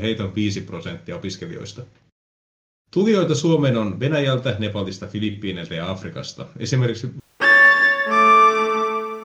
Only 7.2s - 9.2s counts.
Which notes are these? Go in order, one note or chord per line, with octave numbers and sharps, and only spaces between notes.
C#5 A6
A3 D6